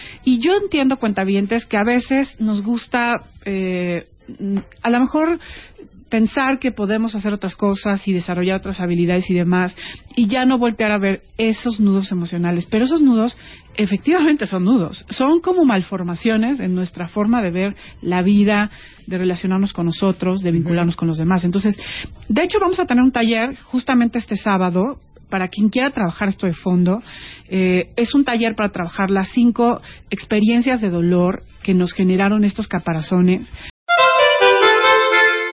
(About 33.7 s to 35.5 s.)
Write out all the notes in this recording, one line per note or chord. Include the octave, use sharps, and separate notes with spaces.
F5
C5 E5
B4 D5
G4 B4
F4 A4
A4 C5
F4 A4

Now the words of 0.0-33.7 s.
Y yo entiendo, cuentavientes, que a veces nos gusta, eh, a lo mejor pensar que podemos hacer otras cosas y desarrollar otras habilidades y demás, y ya no voltear a ver esos nudos emocionales. Pero esos nudos efectivamente son nudos, son como malformaciones en nuestra forma de ver la vida, de relacionarnos con nosotros, de vincularnos con los demás. Entonces, de hecho, vamos a tener un taller justamente este sábado para quien quiera trabajar esto de fondo, eh, es un taller para trabajar las cinco experiencias de dolor que nos generaron estos caparazones,